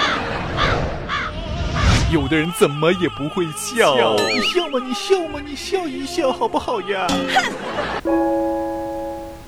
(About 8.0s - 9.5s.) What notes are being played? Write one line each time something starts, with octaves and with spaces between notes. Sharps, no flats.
E4 C#5 G#5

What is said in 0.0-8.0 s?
有的人怎么也不会笑。你笑嘛，你笑嘛，你笑一笑好不好呀？